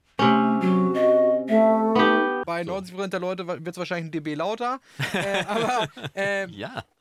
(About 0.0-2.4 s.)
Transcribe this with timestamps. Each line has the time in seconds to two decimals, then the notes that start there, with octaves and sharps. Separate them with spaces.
0.19 C3 A3 C#4
0.61 F#3 F#4
0.94 D#5
1.49 A3 E5
1.95 B3 D#4 G4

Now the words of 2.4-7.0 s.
Bei so. 90% der Leute wird es wahrscheinlich ein dB lauter. äh, aber äh, ja.